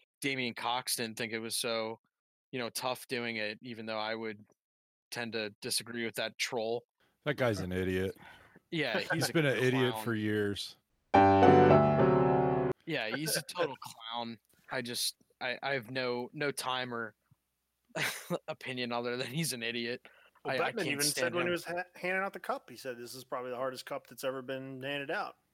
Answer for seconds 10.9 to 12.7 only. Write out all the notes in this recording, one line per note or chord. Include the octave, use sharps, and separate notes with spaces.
G2 G5
D3 F#3 B3 F#5
D2 E5
C3 F#3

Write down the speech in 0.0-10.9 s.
Damian Cox didn't think it was so, you know, tough doing it, even though I would tend to disagree with that troll. that guy's an idiot. Yeah, he's He's a been an idiot for years.